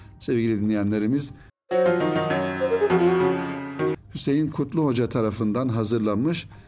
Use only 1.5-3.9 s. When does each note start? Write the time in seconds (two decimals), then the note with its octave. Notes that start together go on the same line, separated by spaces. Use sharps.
1.71 F#3 F#4 C5
1.86 F3 F4
2.00 D#3 D#4
2.15 D#3 D#4
2.30 F#2 F#3
2.60 C5
2.70 A#4
2.80 G#4
2.90 F2 F3 F#4
2.99 F4
3.08 F#4
3.20 C#3
3.79 D#3 F#4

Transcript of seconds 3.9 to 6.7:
Hüseyin Kutlu Hoca tarafından hazırlanmış